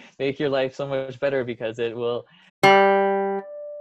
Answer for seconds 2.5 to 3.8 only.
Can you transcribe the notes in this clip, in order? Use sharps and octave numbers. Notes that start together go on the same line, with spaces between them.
G3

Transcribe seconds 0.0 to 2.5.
make your life so much better because it will